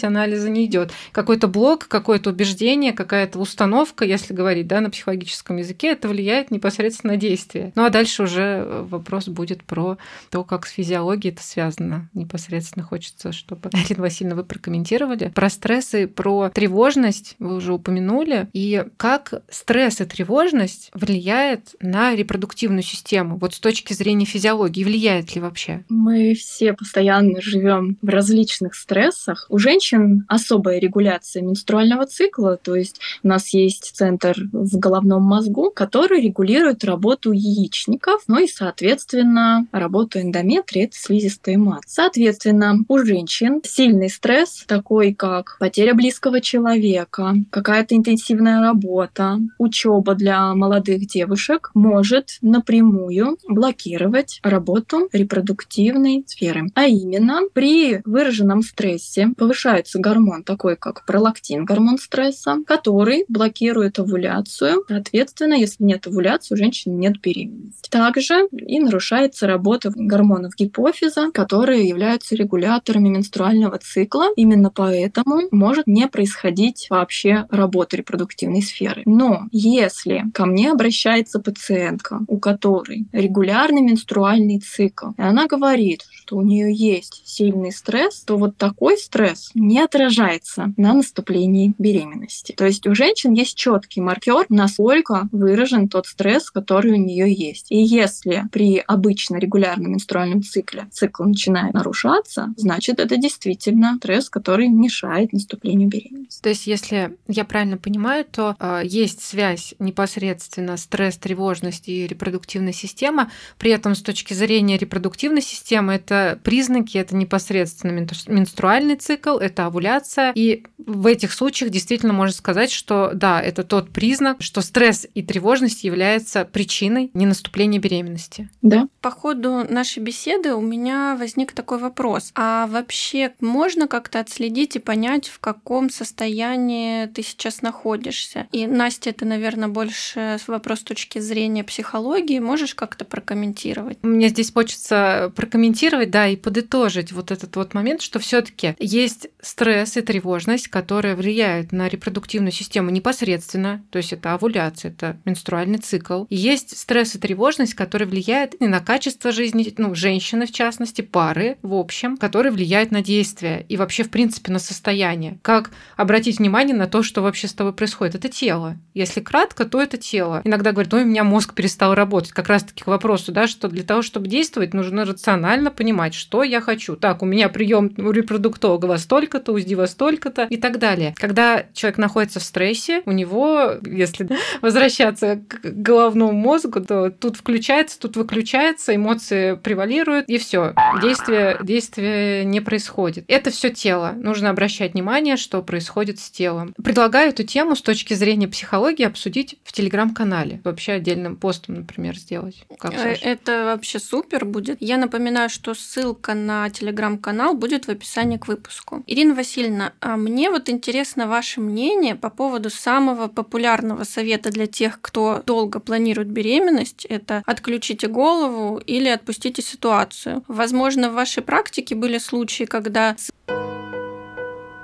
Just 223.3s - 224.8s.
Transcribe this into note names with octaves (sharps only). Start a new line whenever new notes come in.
G#2 D#3 B4
B4
B4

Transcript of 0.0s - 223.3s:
анализы, не идет. Какой-то блок, какое-то убеждение, какая-то установка, если говорить да, на психологическом языке, это влияет непосредственно на действие. Ну а дальше уже э, вопрос будет про то, как с физиологией это связано. Непосредственно хочется, чтобы, Ирина Васильевна, вы прокомментировали. Про стрессы, про тревожность вы уже упомянули. И как стресс и тревожность влияет на репродуктивную систему? Вот с точки зрения физиологии, влияет ли вообще? Мы все постоянно живем в различных стрессах. У женщин особая регуляция менструального цикла, то есть у нас есть центр в головном мозгу, который регулирует работу яичников, ну и, соответственно, работу эндометрия, это слизистая мат. Соответственно, у женщин сильный стресс, такой как потеря близкого человека, какая-то интенсивная работа, учеба для молодых девушек может напрямую блокировать работу репродуктивной сферы. А именно, при выраженном стрессе повышается гормон такой, как пролактин, гормон стресса, который блокирует овуляцию. Соответственно, если нет овуляции, у женщины нет беременности. Также и нарушается работа гормонов гипофиза, которые являются регуляторами менструального цикла. Именно поэтому может не происходить вообще работа репродуктивной сферы. Но если ко мне обращается пациентка, у которой регулярный менструальный цикл, и она говорит, что у нее есть сильный стресс, то вот такой стресс не отражается на наступлении беременности. То есть у женщин есть четкий маркер, насколько выражен тот стресс, который у нее есть. И если при обычно регулярном менструальном цикле цикл начинает нарушаться, значит это действительно стресс, который мешает наступлению беременности. То есть если я правильно понимаю, то э, есть связь непосредственно стресс, тревожность и репродуктивная система. При этом с точки зрения репродуктивной системы это признаки, это непосредственно менструальный цикл, это овуляция. И в этих случаях действительно можно сказать, что да, это тот признак, что стресс и тревожность являются причиной ненаступления беременности. Да. По ходу нашей беседы у меня возник такой вопрос. А вообще можно как-то отследить и понять, в каком состоянии ты сейчас находишься? И, Настя, это, наверное, больше вопрос с точки зрения психологии. Можешь как-то прокомментировать? Мне здесь хочется прокомментировать да, и подытожить вот этот вот момент, что все таки есть стресс и тревожность, которые влияют на репродуктивную систему непосредственно, то есть это овуляция, это менструальный цикл. И есть стресс и тревожность, которые влияют и на качество жизни, ну, женщины в частности, пары в общем, которые влияют на действия и вообще, в принципе, на состояние. Как обратить внимание на то, что вообще с тобой происходит? Это тело. Если кратко, то это тело. Иногда говорят, ой, у меня мозг перестал работать. Как раз-таки к вопросу, да, что для того, чтобы действовать, нужно рационально понимать, понимать, что я хочу. Так, у меня прием у репродуктолога во столько-то, УЗДИ во столько-то и так далее. Когда человек находится в стрессе, у него, если возвращаться к головному мозгу, то тут включается, тут выключается, эмоции превалируют, и все. Действие, действие не происходит. Это все тело. Нужно обращать внимание, что происходит с телом. Предлагаю эту тему с точки зрения психологии обсудить в телеграм-канале. Вообще отдельным постом, например, сделать. Как, э, Это вообще супер будет. Я напоминаю, что ссылка на телеграм-канал будет в описании к выпуску. Ирина Васильевна, а мне вот интересно ваше мнение по поводу самого популярного совета для тех, кто долго планирует беременность. Это отключите голову или отпустите ситуацию. Возможно, в вашей практике были случаи, когда с